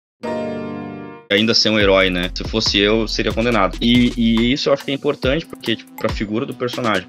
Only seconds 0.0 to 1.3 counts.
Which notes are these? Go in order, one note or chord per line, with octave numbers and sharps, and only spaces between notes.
G2 B2 D3 A#3 F4 B4 D#5 A#5